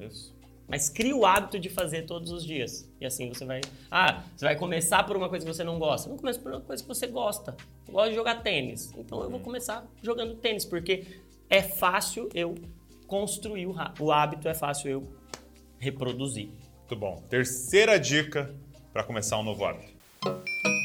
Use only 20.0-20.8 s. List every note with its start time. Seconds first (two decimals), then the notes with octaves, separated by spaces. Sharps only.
20.23 F#2 C6
20.47 D7
20.65 D#4 B4 D#7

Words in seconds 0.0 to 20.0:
Isso. Mas cria o hábito de fazer todos os dias. E assim você vai. Ah, você vai começar por uma coisa que você não gosta. Não comece por uma coisa que você gosta. Eu gosto de jogar tênis. Então eu vou uhum. começar jogando tênis, porque é fácil eu construir o, o hábito, é fácil eu reproduzir. Muito bom. Terceira dica para começar um novo hábito.